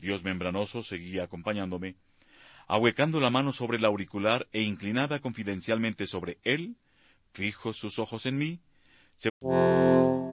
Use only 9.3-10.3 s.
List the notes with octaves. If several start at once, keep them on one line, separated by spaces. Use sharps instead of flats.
F2 C3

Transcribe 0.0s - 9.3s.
dios membranoso seguía acompañándome, ahuecando la mano sobre el auricular e inclinada confidencialmente sobre él, fijos sus ojos en mí, se